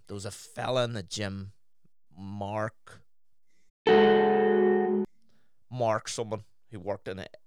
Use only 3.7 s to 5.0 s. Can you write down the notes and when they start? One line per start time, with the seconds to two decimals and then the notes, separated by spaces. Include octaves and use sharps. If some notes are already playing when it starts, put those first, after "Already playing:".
3.87 G#3 F#4 A4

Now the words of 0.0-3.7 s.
There was a fella in the gym, Mark.